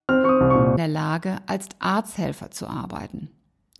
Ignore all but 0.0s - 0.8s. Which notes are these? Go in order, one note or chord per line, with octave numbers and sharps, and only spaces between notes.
C4 F6
C4 C#6 D#6
C2
C#6
A#2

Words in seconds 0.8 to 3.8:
der Lage, als Arzthelfer zu arbeiten.